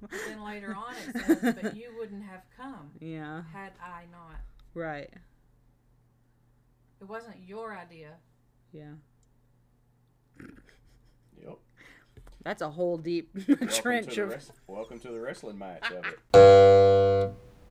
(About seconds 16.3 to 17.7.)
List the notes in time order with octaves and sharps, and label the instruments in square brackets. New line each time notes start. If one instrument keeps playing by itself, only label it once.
[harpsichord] G2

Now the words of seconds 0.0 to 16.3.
But then later on it says, but you wouldn't have come yeah. had I not. Right. It wasn't your idea. Yeah. Yep. That's a whole deep Welcome trench to of. res- welcome to the wrestling match of it.